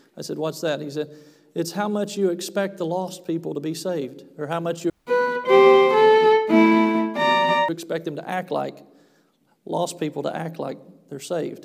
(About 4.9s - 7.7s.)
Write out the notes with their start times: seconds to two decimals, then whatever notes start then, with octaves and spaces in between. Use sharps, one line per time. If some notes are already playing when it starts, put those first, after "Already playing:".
5.09 B4
5.47 G4 C5
5.94 A4
6.50 A3 E4
7.17 D5 A#5